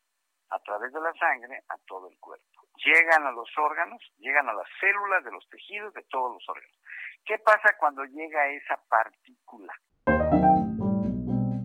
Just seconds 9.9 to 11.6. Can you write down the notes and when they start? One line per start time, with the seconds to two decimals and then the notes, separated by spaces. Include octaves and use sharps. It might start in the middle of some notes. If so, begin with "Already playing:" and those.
10.07 D#2 C5
10.20 D#5
10.31 D#3 F#3 C4 E5
10.43 G5
10.55 A1
10.78 A2 G3
11.03 B1
11.27 B2 G3 C4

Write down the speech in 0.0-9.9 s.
a través de la sangre a todo el cuerpo. Llegan a los órganos, llegan a las células de los tejidos de todos los órganos. ¿Qué pasa cuando llega esa partícula?